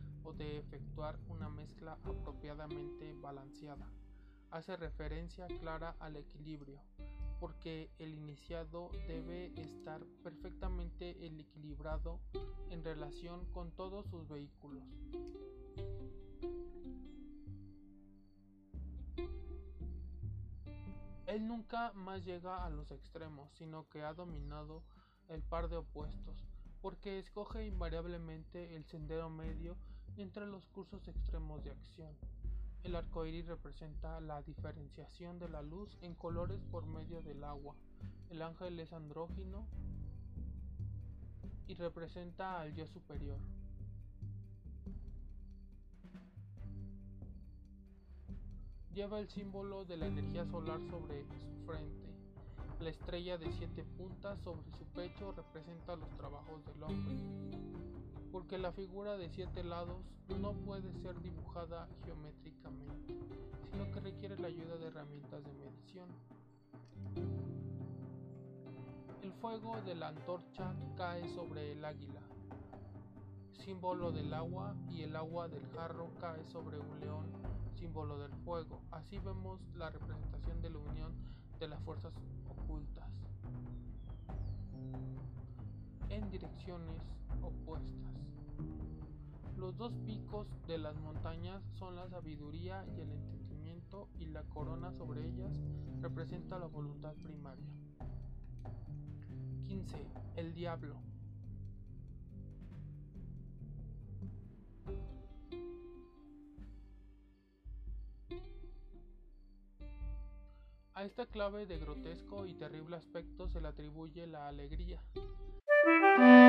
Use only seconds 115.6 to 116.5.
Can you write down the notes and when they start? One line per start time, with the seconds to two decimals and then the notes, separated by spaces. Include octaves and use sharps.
115.68 D5
115.85 E4
116.02 G4
116.19 B3 D5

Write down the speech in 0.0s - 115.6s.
o de efectuar una mezcla apropiadamente balanceada. Hace referencia clara al equilibrio, porque el iniciado debe estar perfectamente equilibrado en relación con todos sus vehículos. Él nunca más llega a los extremos, sino que ha dominado el par de opuestos, porque escoge invariablemente el sendero medio entre los cursos extremos de acción. El arco iris representa la diferenciación de la luz en colores por medio del agua. El ángel es andrógino y representa al yo superior. Lleva el símbolo de la energía solar sobre su frente. La estrella de siete puntas sobre su pecho representa los trabajos del hombre porque la figura de siete lados no puede ser dibujada geométricamente, sino que requiere la ayuda de herramientas de medición. El fuego de la antorcha cae sobre el águila, símbolo del agua, y el agua del jarro cae sobre un león, símbolo del fuego. Así vemos la representación de la unión de las fuerzas ocultas en direcciones opuestas. Los dos picos de las montañas son la sabiduría y el entendimiento y la corona sobre ellas representa la voluntad primaria. 15. El diablo. A esta clave de grotesco y terrible aspecto se le atribuye la alegría,